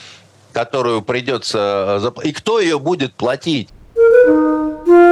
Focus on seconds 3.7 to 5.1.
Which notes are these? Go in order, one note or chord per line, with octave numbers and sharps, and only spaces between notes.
A#4
B4
D#4
F4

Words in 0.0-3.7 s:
которую придется... И кто ее будет платить?